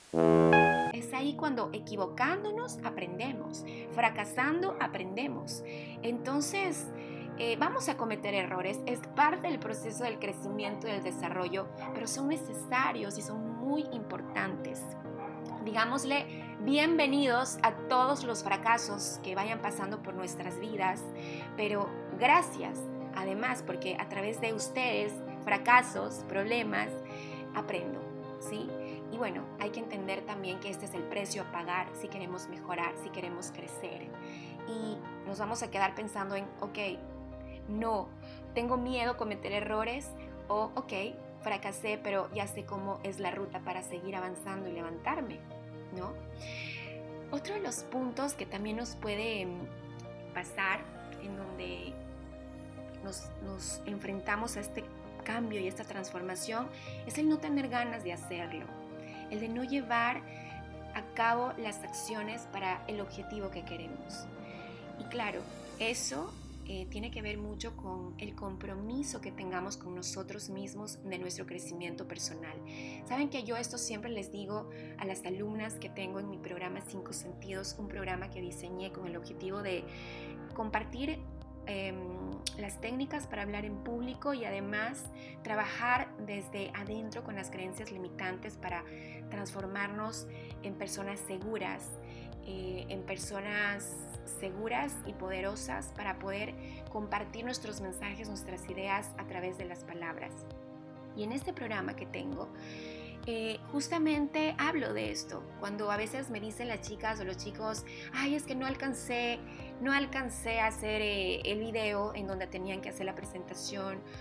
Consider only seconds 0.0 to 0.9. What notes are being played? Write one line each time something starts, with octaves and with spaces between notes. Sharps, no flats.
E2
G#5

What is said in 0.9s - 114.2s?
Es ahí cuando equivocándonos aprendemos. Fracasando aprendemos. Entonces, eh, vamos a cometer errores. Es parte del proceso del crecimiento y del desarrollo, pero son necesarios y son muy importantes digámosle, bienvenidos a todos los fracasos que vayan pasando por nuestras vidas, pero gracias además porque a través de ustedes, fracasos, problemas, aprendo, ¿sí? Y bueno, hay que entender también que este es el precio a pagar si queremos mejorar, si queremos crecer. Y nos vamos a quedar pensando en, ok, no, tengo miedo a cometer errores o, ok, fracasé, pero ya sé cómo es la ruta para seguir avanzando y levantarme. Otro de los puntos que también nos puede pasar en donde nos enfrentamos a este cambio y esta transformación es el no tener ganas de hacerlo, el de no llevar a cabo las acciones para el objetivo que queremos. Y claro, eso eh, tiene que ver mucho con el compromiso que tengamos con nosotros mismos de nuestro crecimiento personal. Saben que yo esto siempre les digo a las alumnas que tengo en mi programa Cinco Sentidos, un programa que diseñé con el objetivo de compartir Em, las técnicas para hablar en público y además trabajar desde adentro con las creencias limitantes para transformarnos en personas seguras, eh, en personas seguras y poderosas para poder compartir nuestros mensajes, nuestras ideas a través de las palabras. Y en este programa que tengo, eh, justamente hablo de esto. Cuando a veces me dicen las chicas o los chicos, ay, es que no alcancé, no alcancé a hacer eh, el video en donde tenían que hacer la presentación